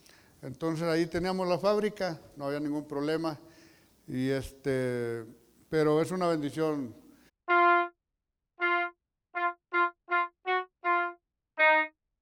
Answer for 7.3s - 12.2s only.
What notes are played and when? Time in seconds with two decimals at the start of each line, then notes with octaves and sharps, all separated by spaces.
7.48 F4
8.61 F4
9.35 F4
9.73 F4
10.10 F4
10.46 F#4
10.85 F4
11.58 D#4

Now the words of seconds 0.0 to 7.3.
Entonces ahí teníamos la fábrica, no había ningún problema. Y este, pero es una bendición